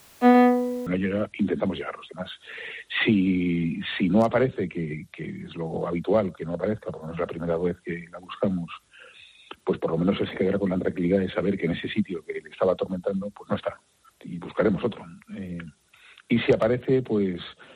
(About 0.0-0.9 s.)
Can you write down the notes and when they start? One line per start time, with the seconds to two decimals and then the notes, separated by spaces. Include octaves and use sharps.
0.22 B3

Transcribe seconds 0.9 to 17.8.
no llega, intentamos llegar a los demás. Si, si no aparece, que, es lo habitual, que no aparezca, porque no es la primera vez que la buscamos, pues por lo menos se quedará con la tranquilidad de saber que en ese sitio que le estaba atormentando, pues no está. Y buscaremos otro. Eh, y si aparece, pues